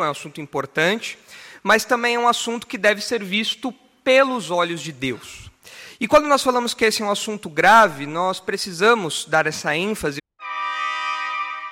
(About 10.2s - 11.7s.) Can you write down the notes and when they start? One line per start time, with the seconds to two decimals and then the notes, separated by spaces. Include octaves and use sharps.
10.41 C4 D#4 B5 D6